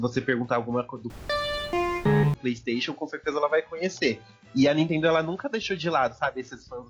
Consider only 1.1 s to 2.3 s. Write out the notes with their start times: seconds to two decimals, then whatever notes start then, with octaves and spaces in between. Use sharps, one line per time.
1.29 D5
1.73 F4
2.05 D3 G#3 G#4 A#5